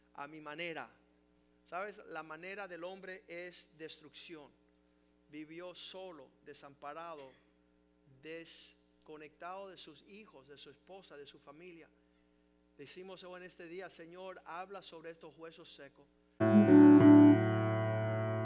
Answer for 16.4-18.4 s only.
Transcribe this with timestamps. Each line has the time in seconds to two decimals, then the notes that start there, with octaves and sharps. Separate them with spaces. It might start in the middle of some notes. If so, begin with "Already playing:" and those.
Already playing: A2 F#4
16.51 G#3
16.67 F#3 D4
17.00 A2 D4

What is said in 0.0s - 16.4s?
a mi manera. ¿Sabes? La manera del hombre es destrucción. Vivió solo, desamparado, desconectado de sus hijos, de su esposa, de su familia. Decimos hoy en este día, Señor, habla sobre estos huesos secos.